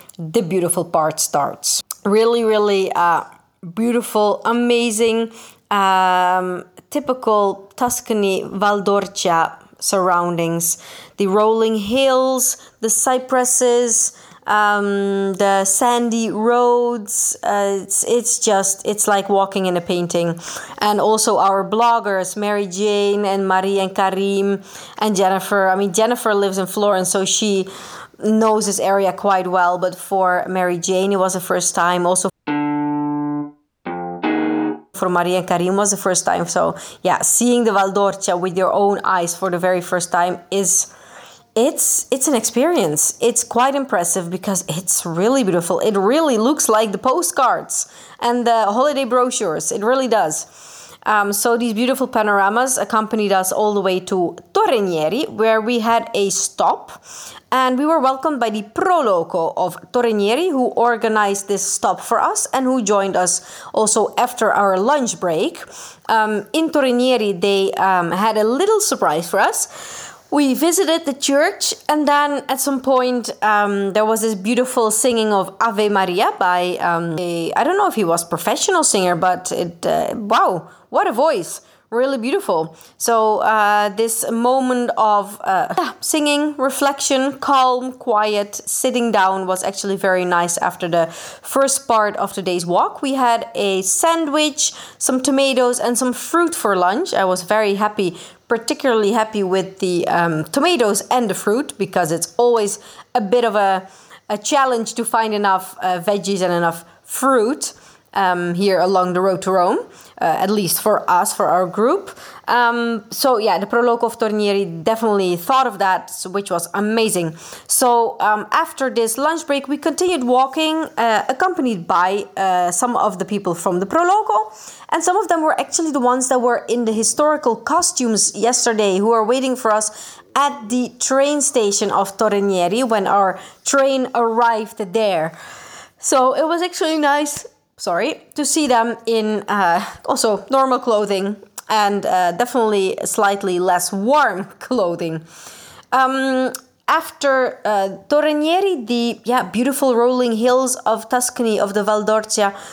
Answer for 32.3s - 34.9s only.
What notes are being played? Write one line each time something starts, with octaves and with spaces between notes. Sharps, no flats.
D3
F2
D#2 A#3 D#4 F#4 G#4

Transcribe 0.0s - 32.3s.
the beautiful part starts really, really uh, beautiful, amazing, um, typical Tuscany Valdorcia surroundings. The rolling hills, the cypresses, um, the sandy roads. Uh, it's, it's just, it's like walking in a painting. And also our bloggers, Mary Jane and Marie and Karim and Jennifer. I mean, Jennifer lives in Florence, so she knows this area quite well but for mary jane it was the first time also